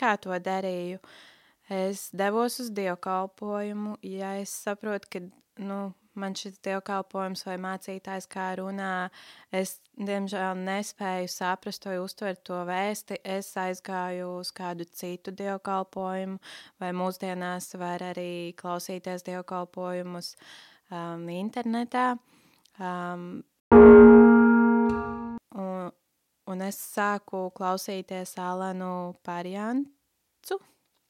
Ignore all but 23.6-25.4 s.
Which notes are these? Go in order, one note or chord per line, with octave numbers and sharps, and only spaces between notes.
A#3 G#4